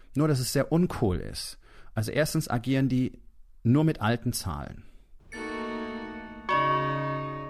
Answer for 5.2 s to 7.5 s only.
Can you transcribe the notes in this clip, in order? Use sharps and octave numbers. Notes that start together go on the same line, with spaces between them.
A3 A#3 D#4 F#4 A6 C#7
C#3 D#4 F#4 D5 D#5 C#6